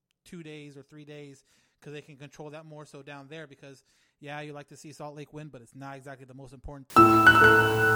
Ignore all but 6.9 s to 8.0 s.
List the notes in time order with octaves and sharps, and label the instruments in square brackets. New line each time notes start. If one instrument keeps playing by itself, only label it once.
[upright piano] A2 [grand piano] E6
[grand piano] F#6
E6
[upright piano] A3 [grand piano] F#6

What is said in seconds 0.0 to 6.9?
two days or three days because they can control that more so down there. Because yeah, you like to see Salt Lake win, but it's not exactly the most important